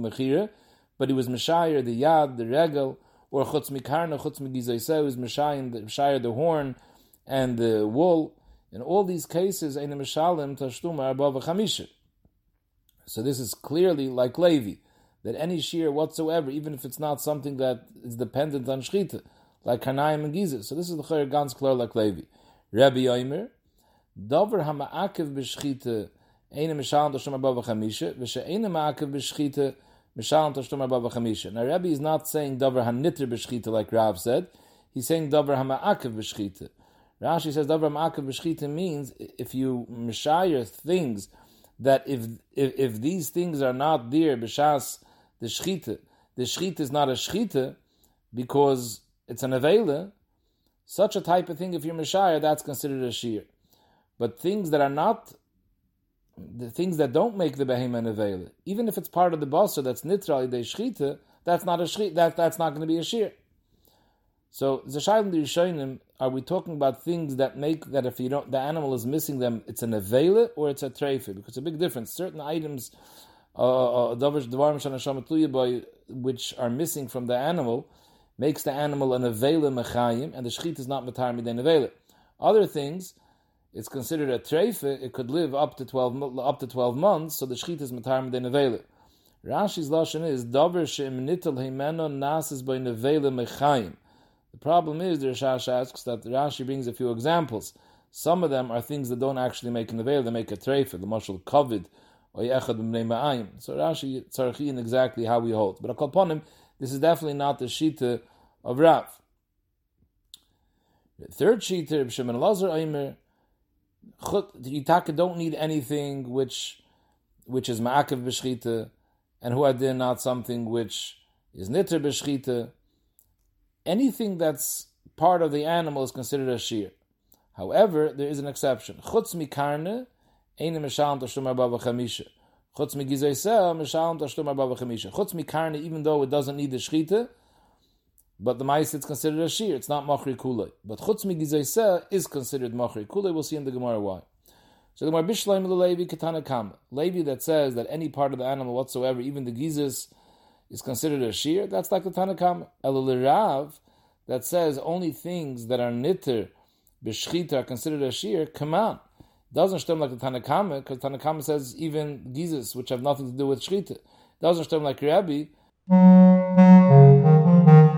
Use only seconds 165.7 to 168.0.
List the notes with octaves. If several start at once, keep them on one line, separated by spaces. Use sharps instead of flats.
F#3
F#3
C#3
D#3
F3
D#3